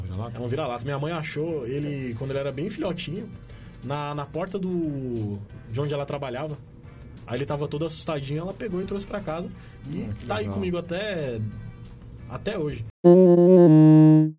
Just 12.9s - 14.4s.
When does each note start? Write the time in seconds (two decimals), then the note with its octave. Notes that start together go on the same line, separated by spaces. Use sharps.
13.04 F3
13.15 F#3
13.26 F3
13.37 F3
13.48 F#3
13.57 F3
13.68 D#3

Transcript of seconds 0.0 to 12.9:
olha lá. É um vira-lata. Minha mãe achou ele, quando ele era bem filhotinho, na, na porta do. de onde ela trabalhava. Aí ele tava todo assustadinho, ela pegou e trouxe pra casa. E que tá aí legal. comigo até. até hoje.